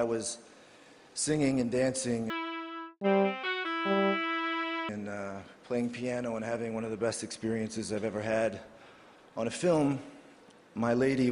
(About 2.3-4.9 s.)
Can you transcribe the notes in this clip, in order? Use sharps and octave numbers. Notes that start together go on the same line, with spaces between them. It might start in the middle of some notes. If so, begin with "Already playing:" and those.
Already playing: E4
G3 C4
C4
F#4
E4
G3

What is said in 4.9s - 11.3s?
and uh, playing piano and having one of the best experiences I've ever had on a film, my lady